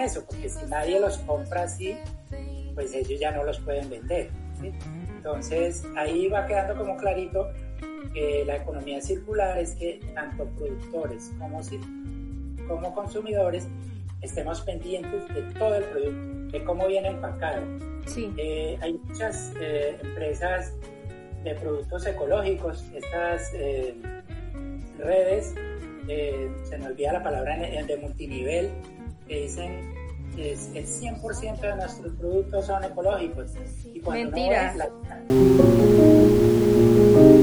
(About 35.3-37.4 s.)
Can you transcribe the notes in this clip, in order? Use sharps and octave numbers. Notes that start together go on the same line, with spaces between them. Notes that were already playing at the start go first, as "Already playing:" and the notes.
Already playing: C3
F#3
A#2 C#5
G#3 F4
A#2 D#4
G#3 F4
A#2
G#3
A#2
G#3
C3 D#4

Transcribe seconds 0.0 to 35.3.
eso, porque si nadie los compra así, pues ellos ya no los pueden vender. Entonces ahí va quedando como clarito que la economía circular es que tanto productores como, como consumidores estemos pendientes de todo el producto, de cómo viene empacado. Sí. Eh, hay muchas eh, empresas de productos ecológicos, estas eh, redes, se me olvida la palabra de multinivel, que dicen que el 100% de nuestros productos son ecológicos. Y mentira.